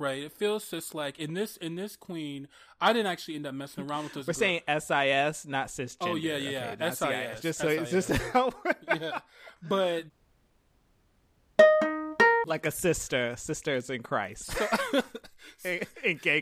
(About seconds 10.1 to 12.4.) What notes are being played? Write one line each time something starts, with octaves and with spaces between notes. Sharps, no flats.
D#5
D#4
A#4